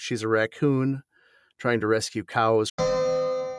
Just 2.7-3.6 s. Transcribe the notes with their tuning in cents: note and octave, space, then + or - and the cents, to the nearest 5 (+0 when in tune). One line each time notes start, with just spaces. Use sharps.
C4 -30 D#5 -35